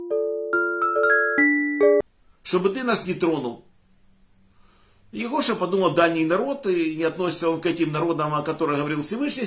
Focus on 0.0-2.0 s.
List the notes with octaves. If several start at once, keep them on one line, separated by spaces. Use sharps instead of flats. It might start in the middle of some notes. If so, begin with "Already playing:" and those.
Already playing: F4
A4 D5
F4 F6
E6
A4 D5
F6
G#6
D4 B6
G#4 D5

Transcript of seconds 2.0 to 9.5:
чтобы ты нас не тронул. Егоша подумал, дальний народ, и не относится он к этим народам, о которых говорил Всевышний,